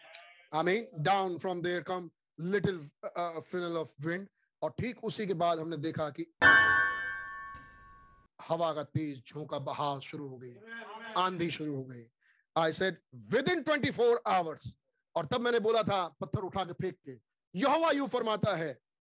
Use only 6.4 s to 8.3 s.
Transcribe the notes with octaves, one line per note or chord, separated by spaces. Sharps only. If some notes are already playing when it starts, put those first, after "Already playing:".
C#6 F#6 G6 A6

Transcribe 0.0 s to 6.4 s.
I mean down from there come little funnel of wind और ठीक उसी के बाद हमने देखा कि